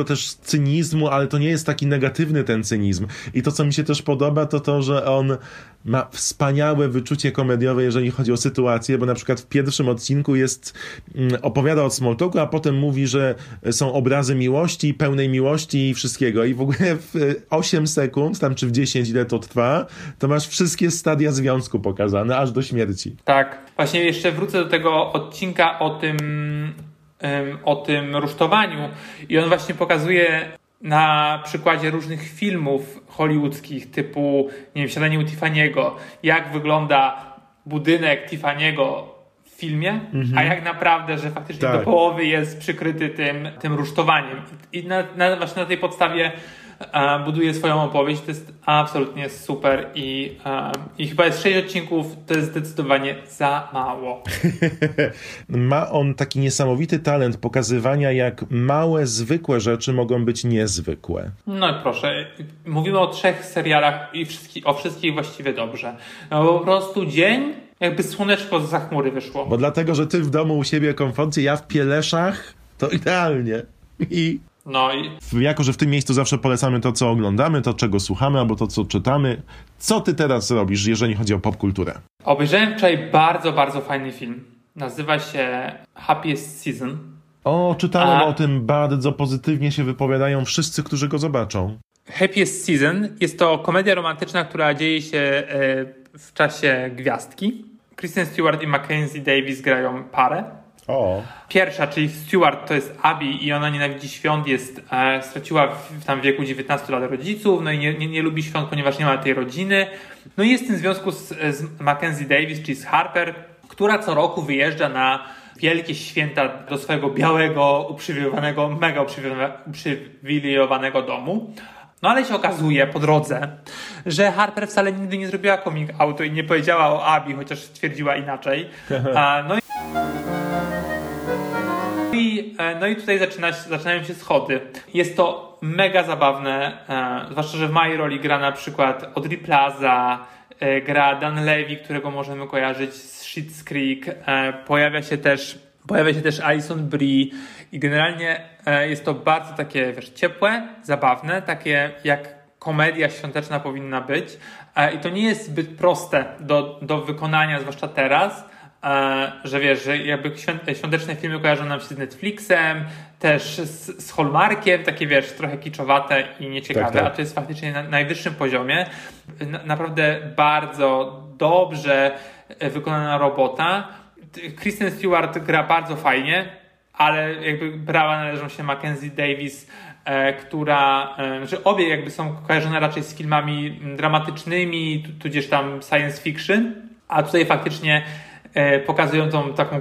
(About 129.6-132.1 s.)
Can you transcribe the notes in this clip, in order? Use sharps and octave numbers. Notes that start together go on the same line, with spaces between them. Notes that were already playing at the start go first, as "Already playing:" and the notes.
G#5
D#2 F#5
F5
D3
F#5
F3
F#5
D#2 F5
D#5
D#2
D#5
D3
F#3 B4
G#2 A#4
F4
G#2 F#4
D#4